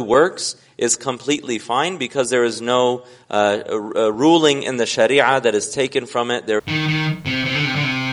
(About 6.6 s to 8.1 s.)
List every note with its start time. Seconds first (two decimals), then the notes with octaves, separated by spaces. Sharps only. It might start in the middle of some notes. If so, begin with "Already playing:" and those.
6.68 D#3
6.87 D#3
7.26 C3
7.45 C3
7.55 D3
7.65 C3
7.75 D3
7.83 C3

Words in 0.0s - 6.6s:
works, is completely fine because there is no uh, ruling in the sharia that is taken from it. There